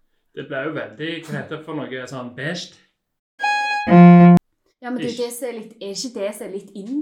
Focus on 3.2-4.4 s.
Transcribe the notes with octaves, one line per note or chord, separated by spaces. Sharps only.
G#5
F3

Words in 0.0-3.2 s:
Det ble jo veldig Hva heter det for noe sånn beige?